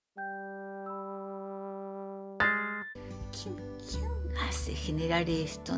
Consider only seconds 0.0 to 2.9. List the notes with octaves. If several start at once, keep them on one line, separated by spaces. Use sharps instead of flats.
G3 G5 G6
B5 E6
G#3 F6 A6 C7